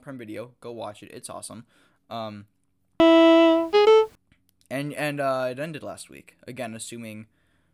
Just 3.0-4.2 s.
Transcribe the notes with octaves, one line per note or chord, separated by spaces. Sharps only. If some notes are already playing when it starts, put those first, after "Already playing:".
Already playing: E4
G#4
A4